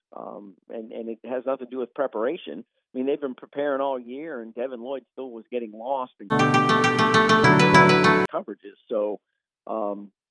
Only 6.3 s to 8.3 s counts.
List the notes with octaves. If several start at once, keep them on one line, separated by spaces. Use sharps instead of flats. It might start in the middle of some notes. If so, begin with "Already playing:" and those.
Already playing: B2 D3 A3
G4
G4
A3
G4
A3
A3
A3
D3 F#3 E4
B4
D3 F#3 E4
B4
A3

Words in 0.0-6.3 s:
um, and and it has nothing to do with preparation. I mean they've been preparing all year, and Devin Lloyd still was getting lost in